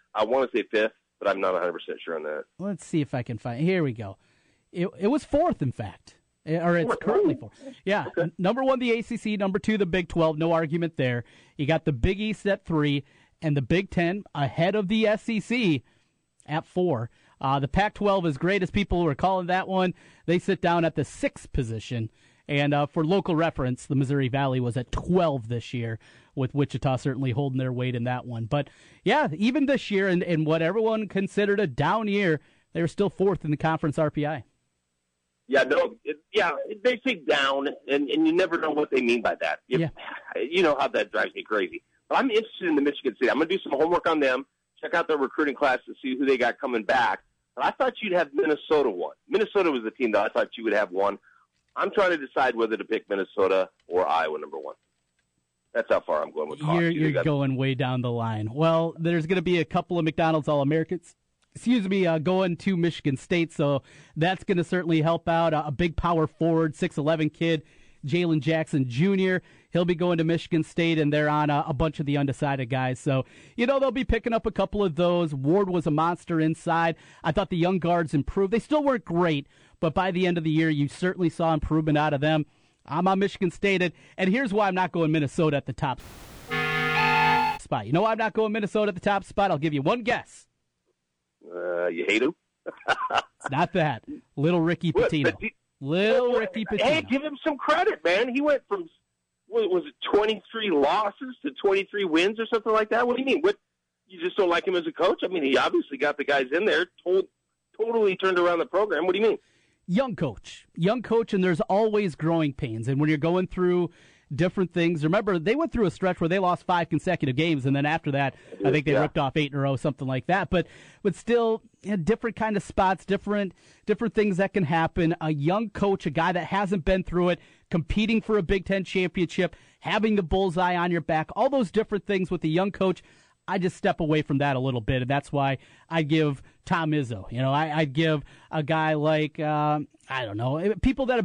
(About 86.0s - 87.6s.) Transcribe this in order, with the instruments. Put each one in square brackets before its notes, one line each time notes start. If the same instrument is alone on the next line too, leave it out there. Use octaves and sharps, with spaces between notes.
[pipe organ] D#3 B3 G#4
[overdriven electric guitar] G#5 A5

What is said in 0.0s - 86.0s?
I want to say fifth, but I'm not 100 percent sure on that. Let's see if I can find. Here we go. It it was fourth, in fact, eh, or it's currently fourth. Yeah, okay. number one the ACC, number two the Big 12. No argument there. You got the Big East at three, and the Big Ten ahead of the SEC at four. Uh, the Pac-12, is great as people were calling that one, they sit down at the sixth position. And uh, for local reference, the Missouri Valley was at 12 this year with Wichita certainly holding their weight in that one. But yeah, even this year, and, and what everyone considered a down year, they were still fourth in the conference RPI. Yeah, no, it, yeah, they say down, and, and you never know what they mean by that. If, yeah. You know how that drives me crazy. But I'm interested in the Michigan State. I'm going to do some homework on them, check out their recruiting class to see who they got coming back. I thought you'd have Minnesota one. Minnesota was the team that I thought you would have one. I'm trying to decide whether to pick Minnesota or Iowa number one. That's how far I'm going with You're, you're going way down the line. Well, there's going to be a couple of McDonald's All Americans. Excuse me, uh, going to Michigan State, so that's going to certainly help out. Uh, a big power forward, six eleven kid, Jaren Jackson Jr. He'll be going to Michigan State, and they're on a, a, bunch of the undecided guys. So, you know, they'll be picking up a couple of those. Ward was a monster inside. I thought the young guards improved. They still weren't great, but by the end of the year, you certainly saw improvement out of them. I'm on Michigan State, and, and here's why I'm not going Minnesota at the top